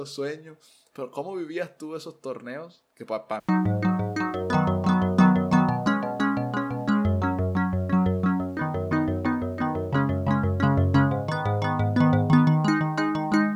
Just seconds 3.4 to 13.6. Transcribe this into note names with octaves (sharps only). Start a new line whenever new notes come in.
F#3 D#4
G#2
F#3 D#4
G#2
F#3 D#4
F#2
D#3 F#3 B3
F#2
D#3 F#3 B3
F#2
D#3 F#3 B3
F#2
D#3 F#3 B3
B2
G#3 C#4
B2
G#3 C#4
B2
G#3 C#4
B2
G#3 C#4
F#2
F#3 C#4
F#2
F#3 C#4
F#2
F#3 C#4
F#2
F#3 C#4
F#2
D#3 B3 D#4
F#2
D#3 B3 D#4
F#2
D#3 B3 D#4
F#2
D#3 B3 D#4
F#2
C#3 G#3 C#4
F#2
C#3 G#3 C#4
F#2
C#3 G#3 C#4
F#2
C#3 G#3 C#4
G#2
D#3 B3
G#2
D#3 B3
G#2
D#3 B3
G#2
D#3 B3
D#3
G#3 D#4
D#3
G#3 D#4
D#3
G#3 D#4